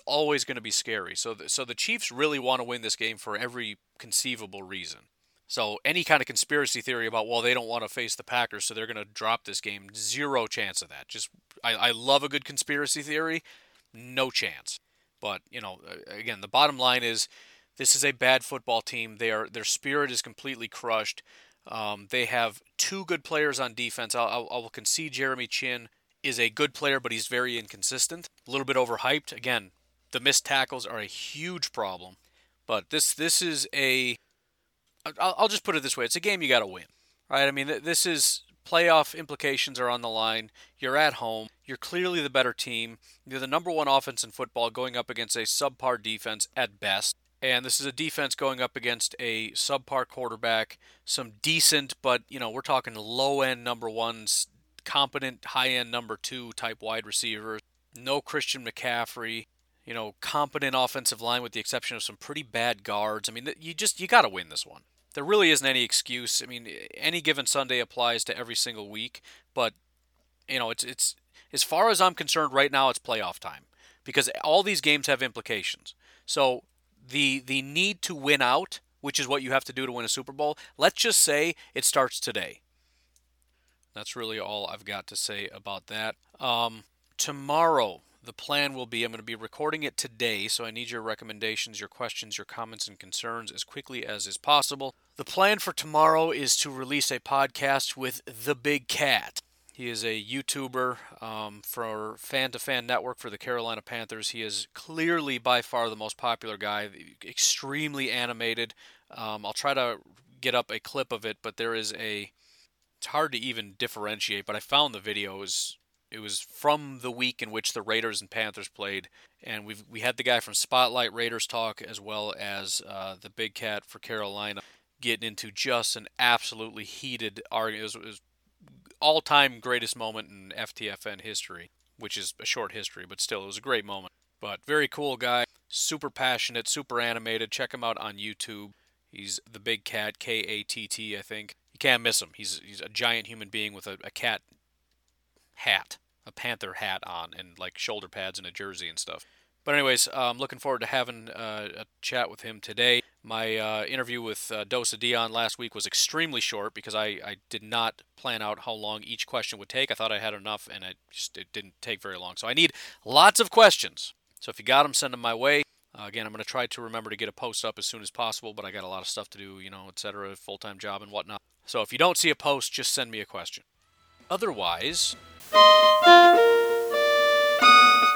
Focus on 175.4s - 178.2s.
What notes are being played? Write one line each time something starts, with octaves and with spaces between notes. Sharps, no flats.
D#5 C6
F4 F5
A#4
D5
F#5 D#6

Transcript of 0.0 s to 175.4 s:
always going to be scary. So, the, so the Chiefs really want to win this game for every conceivable reason. So any kind of conspiracy theory about well they don't want to face the Packers, so they're going to drop this game, zero chance of that. Just I, I love a good conspiracy theory, no chance. But you know, again, the bottom line is this is a bad football team. They are their spirit is completely crushed. Um, they have two good players on defense. I'll, I'll, I'll concede Jeremy Chinn is a good player, but he's very inconsistent. A little bit overhyped. Again, the missed tackles are a huge problem. But this this is a I'll, just put it this way: it's a game you got to win, right? I mean, this is playoff implications are on the line. You're at home. You're clearly the better team. You're the number one offense in football, going up against a subpar defense at best. And this is a defense going up against a subpar quarterback, some decent, but you know, we're talking low end number ones competent high end number two type wide receivers. No Christian McCaffrey. You know, competent offensive line with the exception of some pretty bad guards. I mean, you just you got to win this one. There really isn't any excuse. I mean, any given Sunday applies to every single week, but you know, it's it's as far as I'm concerned right now, it's playoff time because all these games have implications. So the the need to win out, which is what you have to do to win a Super Bowl, let's just say it starts today. That's really all I've got to say about that. Um, tomorrow, the plan will be I'm going to be recording it today, so I need your recommendations, your questions, your comments, and concerns as quickly as is possible. The plan for tomorrow is to release a podcast with The Big Cat. He is a YouTuber um, for Fan to Fan Network for the Carolina Panthers. He is clearly by far the most popular guy, extremely animated. Um, I'll try to get up a clip of it, but there is a it's hard to even differentiate, but I found the video it was from the week in which the Raiders and Panthers played, and we we had the guy from Spotlight Raiders talk as well as uh, the Big Cat for Carolina getting into just an absolutely heated argument. It was, was all-time greatest moment in FTFN history, which is a short history, but still it was a great moment. But very cool guy, super passionate, super animated. Check him out on YouTube. He's the Big Cat, K A T T, I think You can't miss him. He's he's a giant human being with a, a cat hat, a panther hat on, and like shoulder pads and a jersey and stuff. But anyways, I'm looking forward to having uh, a chat with him today. My uh, interview with uh, Dosa Dion last week was extremely short because I, I did not plan out how long each question would take. I thought I had enough, and it just it didn't take very long. So I need lots of questions. So if you got them, send them my way. Uh, again, I'm going to try to remember to get a post up as soon as possible, but I got a lot of stuff to do, you know, etc., full time job and whatnot. So if you don't see a post, just send me a question. Otherwise,